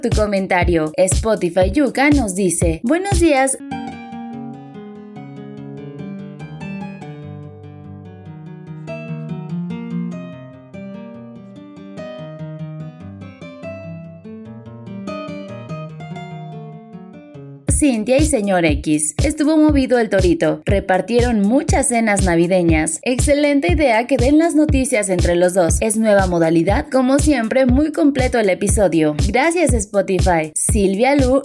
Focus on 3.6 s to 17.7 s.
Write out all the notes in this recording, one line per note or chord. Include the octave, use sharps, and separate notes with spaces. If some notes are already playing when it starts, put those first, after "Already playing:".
Already playing: C#4
A#3 G5
F#5
A#3 G5
A#3
C#3
B3
G#3
B3
C#3 F#5
G#3
C#3
D3
G3
D3
D#2 G5
G3 A5
D#2 G#5
D3 F#5
G2
G2
D3
G2
F#3
D#3
F#3
D#3
A#3 E5
D#3
F#3
F3
A#3
F3
C3 D#5
C3
C3
G3 D5
A#3
B2
G3
D4
G3
B3 D#5
D#3
D#3
D#3
B3
G2
C4 C#5
C4 D5
G2 E5
E3
G2
A3
A#2
A#2
G3
D4 D#5
G3 D5
A#2 D#5
D#3 D#5
D#3
F5
F#3
F5
D#3
A3
A3
F#3
D4
C#3